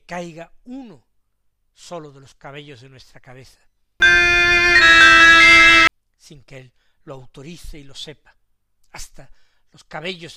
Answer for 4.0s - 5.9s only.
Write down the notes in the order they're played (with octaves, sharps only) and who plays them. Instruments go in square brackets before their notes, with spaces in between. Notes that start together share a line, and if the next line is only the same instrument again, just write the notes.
[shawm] F4 [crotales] G6
[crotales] A#6
[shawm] E4 [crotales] G#6
[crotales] G6
G#6
C7
G#6